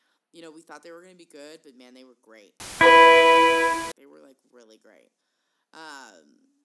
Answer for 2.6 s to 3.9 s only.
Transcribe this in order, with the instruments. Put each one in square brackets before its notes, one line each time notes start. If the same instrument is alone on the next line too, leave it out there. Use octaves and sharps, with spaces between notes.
[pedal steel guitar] E4 [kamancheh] B4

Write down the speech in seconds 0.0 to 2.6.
You know, we thought they were going to be good, but man, they were great.